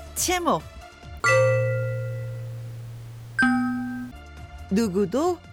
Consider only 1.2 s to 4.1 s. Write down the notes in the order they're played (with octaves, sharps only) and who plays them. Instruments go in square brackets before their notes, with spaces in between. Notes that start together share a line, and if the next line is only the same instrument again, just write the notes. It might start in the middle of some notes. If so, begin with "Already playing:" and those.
[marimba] A#2 C5 [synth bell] F6 B6 E7
[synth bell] B3 G6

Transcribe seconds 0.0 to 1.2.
제목